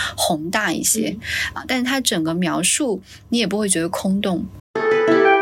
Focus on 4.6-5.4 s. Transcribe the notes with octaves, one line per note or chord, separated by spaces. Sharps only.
G#4 A4
B4
E4 G4
G5